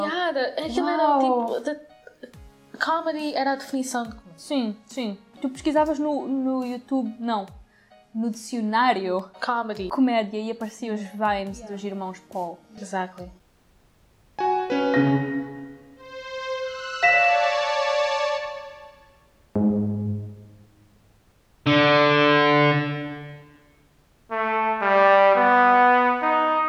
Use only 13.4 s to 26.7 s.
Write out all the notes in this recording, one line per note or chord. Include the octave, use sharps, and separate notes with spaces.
F#4 G#5
C#4 B4
C#3 A#6
C5
E6 F#6
C#5 D5 F5 A5 B6 E7
G#2
D3
A3
G3
B3
D#4